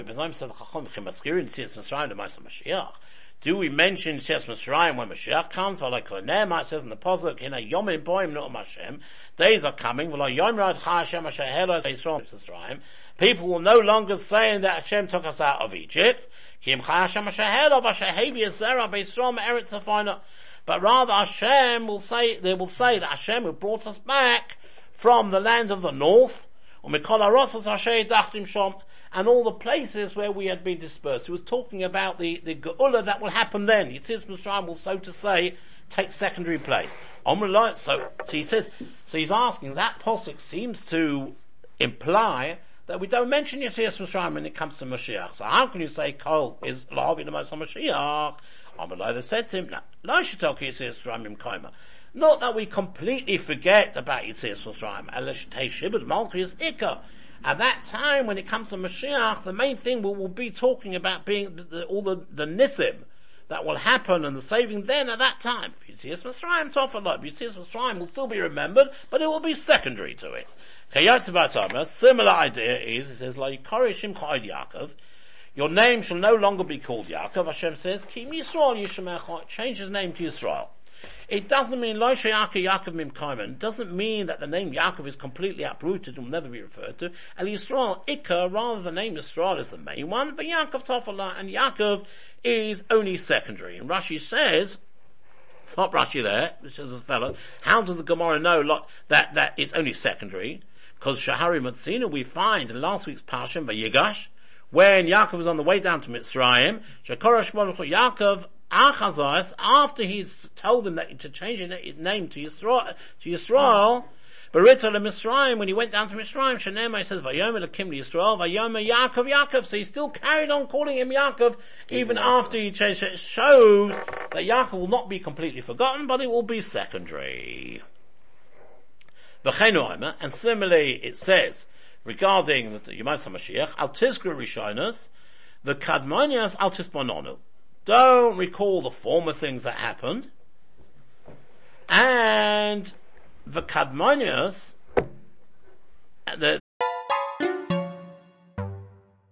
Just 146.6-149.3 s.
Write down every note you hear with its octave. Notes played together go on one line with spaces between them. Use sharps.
B4 F5 A5 B5
C#5 G#5 A5 B5 C6 D#6
D4 F4 F#4
F3 C#5
G2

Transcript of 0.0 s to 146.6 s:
Ben Zayma said the Chachomim, Chimaskirin, Siyas Masrayim, the Mashiach. Do we mention Shes Mitzrayim when Mashiach comes? Well, like Nema, it says in the Pasuk, in a Yomim Boim No'um Hashem, days are coming, well, Yom Rad Hashem Ashahela Mitzrayim, people will no longer say that Hashem took us out of Egypt, Kim Hashem Ashahela Vashahevi Zera Beisrom Eretz Hafina, but rather Hashem will say, they will say that Hashem who brought us back from the land of the north, Umikol Arosas Hashem Dachtim Shom, and all the places where we had been dispersed. He was talking about the, the Geula that will happen then. Yitzis Mitzrayim will, so to say, take secondary place. So, so he says, so he's asking, that posik seems to imply that we don't mention Yitzias Mitzrayim when it comes to Mashiach. So how can you say Kol is Lahavi the Most Mashiach? Amalai said to him. Not that we completely forget about Yitzias Mitzrayim. Elish Tei Shibud Malchus Ikka. At that time, when it comes to Mashiach, the main thing we will be talking about being the, the, all the, the nisim that will happen and the saving then at that time. Yitzias Mitzrayim, Tofalot, Yitzias Mitzrayim will still be remembered, but it will be secondary to it. A similar idea is, it says, like, Yaakov, your name shall no longer be called Yaakov, Hashem says, Kim Yisrael Yishamecha, change his name to Yisrael. It doesn't mean Lo Yaakov Mim doesn't mean that the name Yaakov is completely uprooted and will never be referred to. El Yisrael Ikka, rather the name Yisrael is the main one, but Yaakov Tafala and Yaakov is only secondary. And Rashi says, stop Rashi there, which is as fellow, how does the Gemara know that, that it's only secondary? Because Shahari Matsina we find in last week's Passion by Yigash, when Yaakov was on the way down to Mitzrayim, Shakorosh Yaakov Achazais, after he's told him that to change his name to Yisrael, to Yisrael, Beritza Misraim, when he went down to Misraim, Shanemai says, Vayomer Lakim Yisrael, Vayomer Yaakov Yaakov. So he still carried on calling him Yaakov, even after he changed it. It shows that Yaakov will not be completely forgotten, but it will be secondary. And similarly, it says, regarding the Yemai Mashiach, Al Tizkru Rishonas, the Kadmonias Al Tispononu. Don't recall the former things that happened. And the Kadmonius, the,